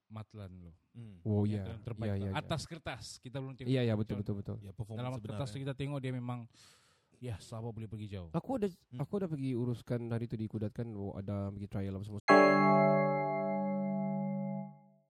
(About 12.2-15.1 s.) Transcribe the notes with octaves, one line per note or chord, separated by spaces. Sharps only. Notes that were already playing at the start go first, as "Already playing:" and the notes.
D3 G3 C#5 E5 G#5 C7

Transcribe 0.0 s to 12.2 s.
Matlan loh. Hmm. Oh ya, terbaik ya, lah. ya, ya. Atas kertas kita belum tengok. Iya, iya macam- betul betul betul. Ya, performance Dalam kertas kita tengok dia memang ya sahabat boleh pergi jauh. Aku ada aku ada pergi uruskan hari tu di Kudat kan oh, ada pergi trial apa semua.